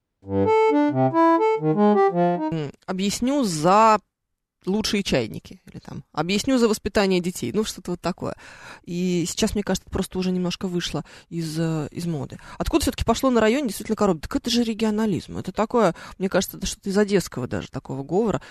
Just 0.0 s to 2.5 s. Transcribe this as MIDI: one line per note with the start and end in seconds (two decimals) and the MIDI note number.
0.25 0.43 43
0.45 0.70 69
0.71 0.89 62
0.91 1.07 48
1.13 1.36 64
1.39 1.55 69
1.60 1.71 51
1.74 1.92 56
1.95 2.07 67
2.12 2.35 53
2.37 2.48 63